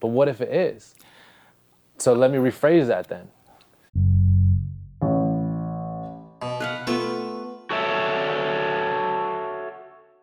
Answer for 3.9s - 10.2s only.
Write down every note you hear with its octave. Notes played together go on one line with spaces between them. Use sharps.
F#1
A1
B2
B4 F5 F#5
A3 B3 F4 B4
F#4 A4 C#5 E5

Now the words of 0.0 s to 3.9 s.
But what if it is? So let me rephrase that then.